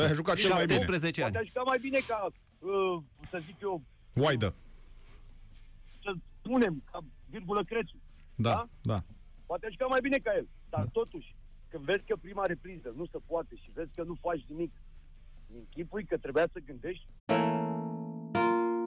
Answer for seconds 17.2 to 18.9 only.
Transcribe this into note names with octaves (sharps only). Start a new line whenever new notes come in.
E3 A3 A#3 C#4
A#3 F4